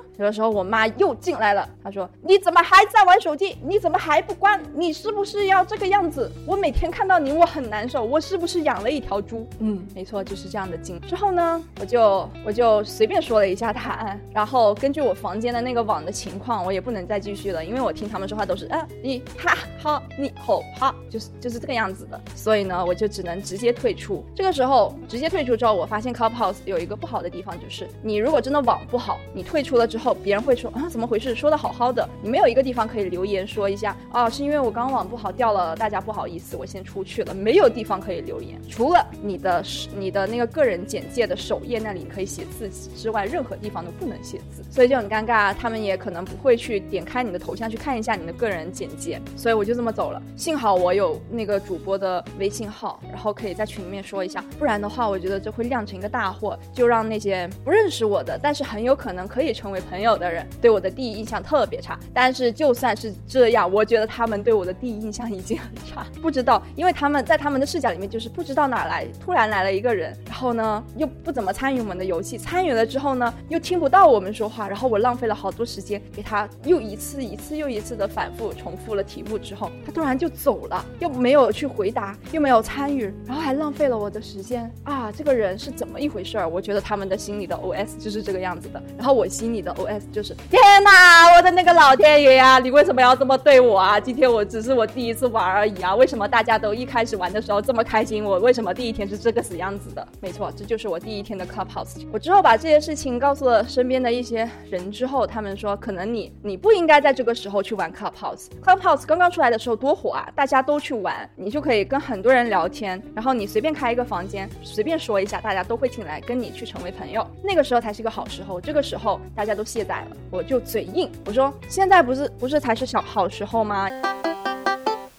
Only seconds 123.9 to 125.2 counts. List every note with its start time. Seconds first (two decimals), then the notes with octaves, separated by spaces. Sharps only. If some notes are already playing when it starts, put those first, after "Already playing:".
Already playing: C4
124.03 G3 G4
124.24 G3 E4
124.45 C4 G4
124.66 C4 G4
124.86 G3 A4